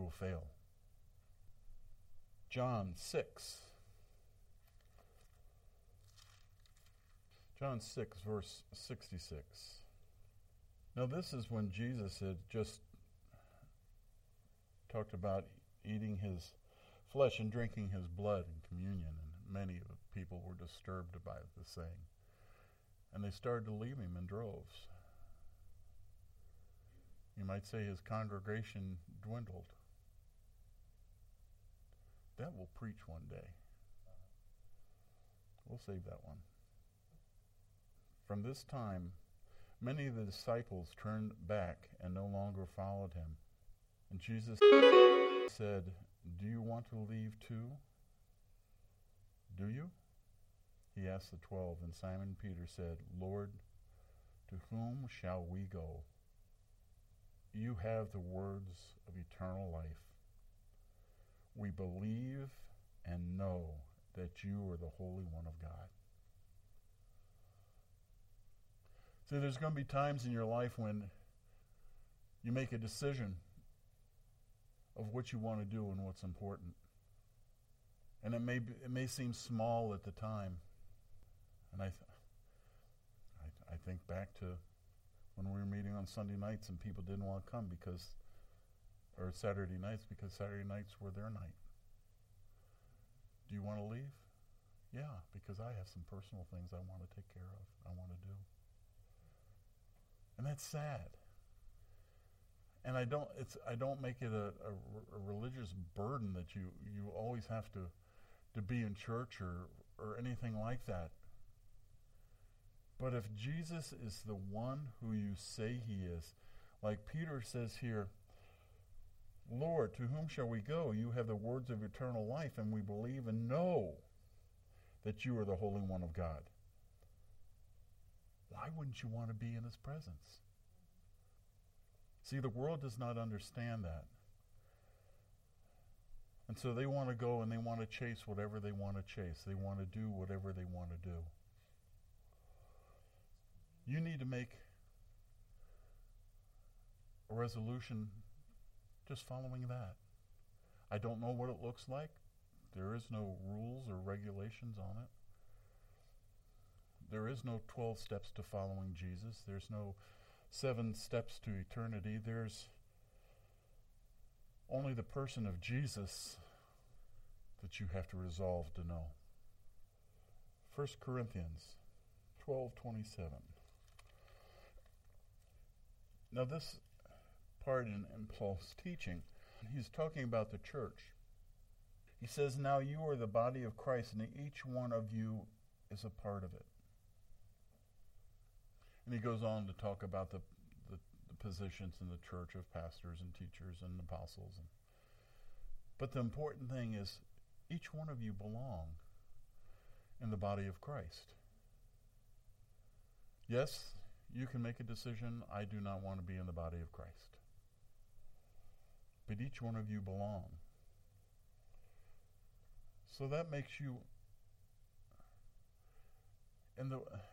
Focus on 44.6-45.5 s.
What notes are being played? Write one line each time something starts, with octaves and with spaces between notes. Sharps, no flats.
G#4
C#4
B4
F#4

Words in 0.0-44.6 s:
will fail. John 6. John 6, verse 66. Now, this is when Jesus had just talked about eating his flesh and drinking his blood in communion, and many of the people were disturbed by the saying. And they started to leave him in droves. You might say his congregation dwindled. That will preach one day. We'll save that one. From this time, many of the disciples turned back and no longer followed him. And Jesus